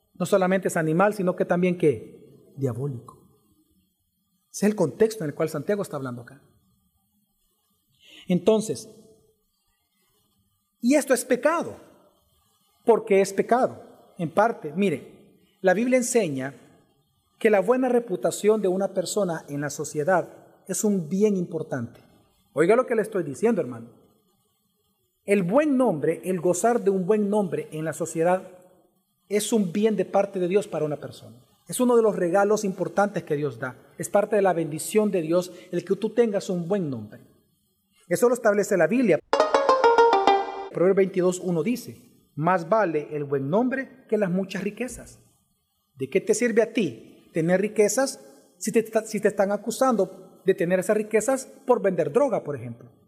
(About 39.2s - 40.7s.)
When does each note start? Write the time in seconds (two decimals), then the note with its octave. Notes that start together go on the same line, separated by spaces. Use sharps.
39.33 C#5
39.40 D#5
39.54 C#5
39.69 C5
39.84 A#4
39.98 A#4
40.13 G4
40.27 G4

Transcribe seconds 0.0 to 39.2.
no solamente es animal, sino que también que diabólico. Ese es el contexto en el cual Santiago está hablando acá. Entonces, y esto es pecado, porque es pecado, en parte. Mire, la Biblia enseña que la buena reputación de una persona en la sociedad es un bien importante. Oiga lo que le estoy diciendo, hermano. El buen nombre, el gozar de un buen nombre en la sociedad es un bien de parte de Dios para una persona. Es uno de los regalos importantes que Dios da. Es parte de la bendición de Dios el que tú tengas un buen nombre. Eso lo establece la Biblia.